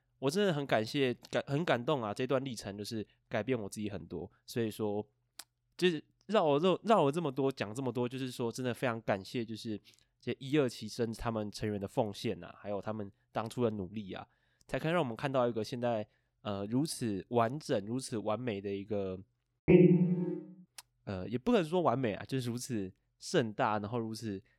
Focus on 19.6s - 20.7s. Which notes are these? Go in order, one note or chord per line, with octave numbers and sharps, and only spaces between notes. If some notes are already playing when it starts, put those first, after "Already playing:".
D#3 F3 F#3